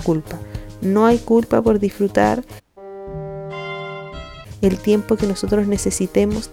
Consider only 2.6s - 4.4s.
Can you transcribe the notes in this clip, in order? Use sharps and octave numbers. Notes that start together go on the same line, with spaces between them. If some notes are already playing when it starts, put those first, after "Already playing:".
G3
D3 D#3
F5 C6
C#3 A#3 E5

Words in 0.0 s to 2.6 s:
culpa. No hay culpa por disfrutar